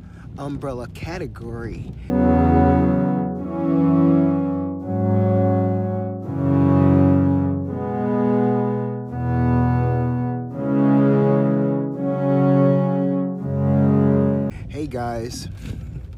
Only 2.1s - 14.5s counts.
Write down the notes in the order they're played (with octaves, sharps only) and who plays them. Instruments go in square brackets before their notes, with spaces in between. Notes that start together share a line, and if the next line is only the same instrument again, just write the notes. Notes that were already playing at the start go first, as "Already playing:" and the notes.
Already playing: [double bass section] E2 C#3 F#3 B3
F#2 E3 C#4
G#2 F#3 C#4
F#2 C#3 E3 C#4
B2 G#3 B3
E2 B2 B3
C#3 E3 G#3 C#4
C#3 F#3 C#4
F#2 C#3 G#3